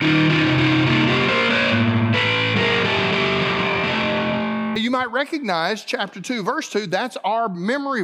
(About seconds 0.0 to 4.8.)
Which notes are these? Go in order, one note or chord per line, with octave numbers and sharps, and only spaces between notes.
D#3 D#4 F4
D#4 F4
C3
D#4 F4
A#3 D#4 F4
F4 G4
A#3 A#4 C5
B4 C#5
A2
A2 A4 B4
F#3 G#4 A#4
G4 A4
F#3
G4 A4
F3
A3